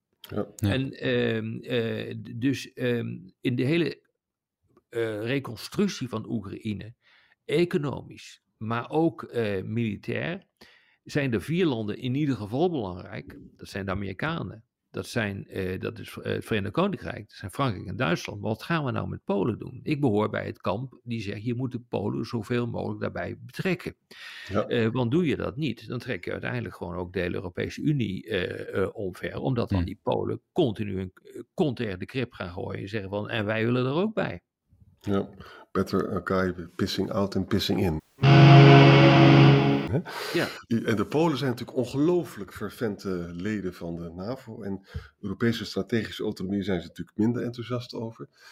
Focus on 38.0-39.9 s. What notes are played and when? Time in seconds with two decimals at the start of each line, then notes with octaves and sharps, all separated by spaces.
38.23 C#2 C#3 E3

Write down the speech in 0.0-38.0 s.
Ja. En uh, dus uh, in de hele uh, reconstructie van Oekraïne, economisch, maar ook eh, militair, zijn er vier landen in ieder geval belangrijk. Dat zijn de Amerikanen, dat, zijn, uh, dat is uh, het Verenigd Koninkrijk, dat zijn Frankrijk en Duitsland. Maar wat gaan we nou met Polen doen? Ik behoor bij het kamp die zegt, je moet de Polen zoveel mogelijk daarbij betrekken. Ja. Uh, want doe je dat niet, dan trek je uiteindelijk gewoon ook de hele Europese Unie omver. Omdat dan die Polen continu een kont tegen de krip gaan gooien en zeggen van, en wij willen er ook bij. Ja, better elkaar pissing out en pissing in.